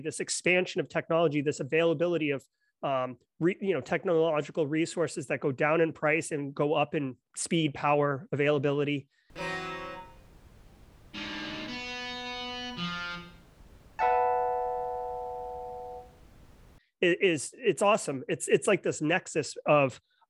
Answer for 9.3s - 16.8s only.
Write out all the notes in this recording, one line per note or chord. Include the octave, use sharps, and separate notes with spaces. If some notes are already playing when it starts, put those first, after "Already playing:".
E3 F#3 C4
G#2 D3
B3
F3
B4 E5 F#5 A5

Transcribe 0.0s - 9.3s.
this expansion of technology this availability of um, re, you know technological resources that go down in price and go up in speed power availability